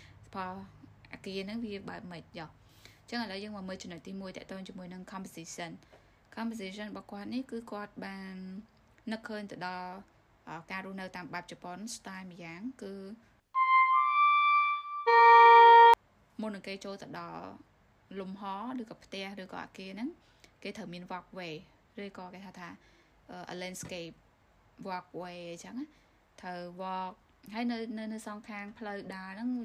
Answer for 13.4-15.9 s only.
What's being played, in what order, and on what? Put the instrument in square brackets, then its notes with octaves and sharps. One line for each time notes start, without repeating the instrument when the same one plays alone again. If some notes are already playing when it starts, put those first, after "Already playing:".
[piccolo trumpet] C6
D6
[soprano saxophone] A#4 [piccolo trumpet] D6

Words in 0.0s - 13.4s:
ផល អាគារហ្នឹងវាបែបម៉េចយោអញ្ចឹងឥឡូវយើងមកមើលចំណុចទី1តកតងជាមួយនឹង composition composition របស់គាត់នេះគឺគាត់បាន នឹកឃើញទៅដល់ ការរស់នៅតាមបែបជប៉ុន style ម្យ៉ាង គឺ